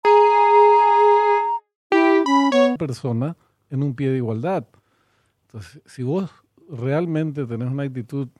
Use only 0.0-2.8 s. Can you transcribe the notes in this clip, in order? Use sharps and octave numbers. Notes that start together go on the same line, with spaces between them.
G#4 A#5
E4 G4
C#4 B5
B3 C#5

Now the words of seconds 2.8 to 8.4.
persona, en un pie de igualdad. Entonces, si vos realmente tenés una actitud